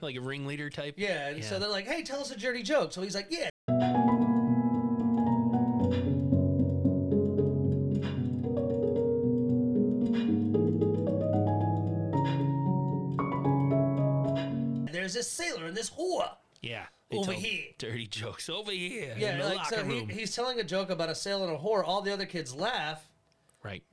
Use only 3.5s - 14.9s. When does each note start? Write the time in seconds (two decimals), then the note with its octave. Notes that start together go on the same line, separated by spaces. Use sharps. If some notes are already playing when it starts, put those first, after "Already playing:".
3.68 B2 E5
3.82 F#5
3.94 A#3 G#5
4.08 B5
4.21 A#3
4.47 B2
4.74 A#3
5.00 A#3
5.17 G#5
5.26 B2 A#5
5.53 B2 F#5
5.79 F#2 B4
6.06 C#3
6.32 F#2
6.59 F#2
6.85 F#2
7.11 G#3
7.37 C#3 G#4
7.64 F#2
7.91 G#3
8.17 B2
8.43 B3 A#4
8.57 C#5
8.70 B3 A#4
8.83 G#4
8.96 B3 A#4
9.23 B2
9.49 B2
9.75 G#3
10.01 A#3
10.28 G#2
10.54 E3 G#4
10.68 G#4
10.81 G#2 G#4
10.94 B4
11.07 G#2 C#5
11.21 D#5
11.33 G#2 F#5
11.47 G#5
11.60 E3 G#5
11.87 E3
12.13 C#3 A#5
12.39 C#3
12.66 F#3
12.92 C#3
13.19 C#3 C#6
13.32 B5
13.44 C#3 G#5
13.71 C#3 E5
13.98 C#3 D#5
14.24 C#3 E5
14.51 A#3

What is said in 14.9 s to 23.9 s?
there's this sailor and this whore." yeah, Over here. dirty jokes over here Yeah, like so he, he's telling a joke about a sailor and a whore. All the other kids laugh, right.